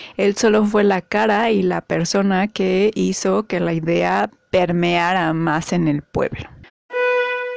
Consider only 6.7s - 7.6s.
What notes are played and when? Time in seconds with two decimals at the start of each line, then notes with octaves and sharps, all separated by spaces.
6.92 B4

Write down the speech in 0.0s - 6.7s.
Él solo fue la cara y la persona que hizo que la idea permeara más en el pueblo.